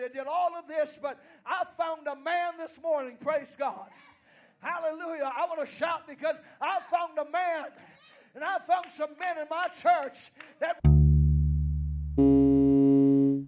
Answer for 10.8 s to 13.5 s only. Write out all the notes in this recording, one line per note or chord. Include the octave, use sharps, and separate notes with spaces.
D2
C#3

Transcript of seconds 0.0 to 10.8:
they did all of this. But I found a man this morning, praise God Hallelujah. I want to shout because I found a man. And I found some men in my church that